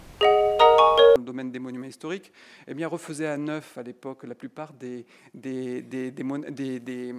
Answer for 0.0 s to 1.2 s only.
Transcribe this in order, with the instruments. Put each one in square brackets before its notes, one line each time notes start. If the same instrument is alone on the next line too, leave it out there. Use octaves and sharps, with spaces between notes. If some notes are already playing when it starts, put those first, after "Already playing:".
[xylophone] G#4 D#5 F#5
A#4 D#5 F#5 A#5 D#6
G#5 C#6
A#4 C#5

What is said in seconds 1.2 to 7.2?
le domaine des monuments historiques, eh bien, refaisaient à neuf à l'époque la plupart des,